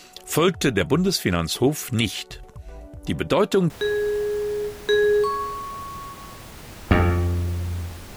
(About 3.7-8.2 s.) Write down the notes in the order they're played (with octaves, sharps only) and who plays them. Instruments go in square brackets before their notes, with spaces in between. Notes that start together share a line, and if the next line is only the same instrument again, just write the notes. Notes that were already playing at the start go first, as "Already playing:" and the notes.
[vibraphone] G#4
G#4
C#6
[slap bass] F2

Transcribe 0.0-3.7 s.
folgte der Bundesfinanzhof nicht. Die Bedeutung